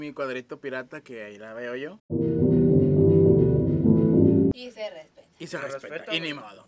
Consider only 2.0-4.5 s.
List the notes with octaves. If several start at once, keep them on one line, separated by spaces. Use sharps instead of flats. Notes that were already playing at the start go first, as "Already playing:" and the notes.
F2 C3 E3 A#3 E4
E2 C3 E3 G3 C4
G1 G2 D3 F3 C4
G1 G2 E3 G3
E1 D2 D3
G1 F2 E3
A2 E3 A3 E4
A1 G2 F3